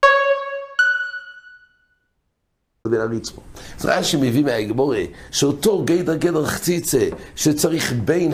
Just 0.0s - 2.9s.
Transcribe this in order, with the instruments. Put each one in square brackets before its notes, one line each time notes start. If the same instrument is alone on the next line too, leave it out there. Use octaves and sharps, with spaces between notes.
[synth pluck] C#5
F#6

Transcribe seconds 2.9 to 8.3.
לבין הריצפו. אז רש"י מביא מהגמורה שאותו גדר גדר חציצה שצריך בין